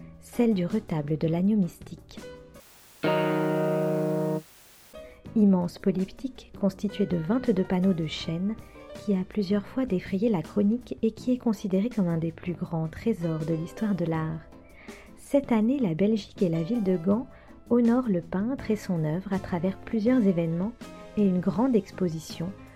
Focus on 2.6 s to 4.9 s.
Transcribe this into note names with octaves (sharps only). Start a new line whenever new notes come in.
D#3 F#3 D#4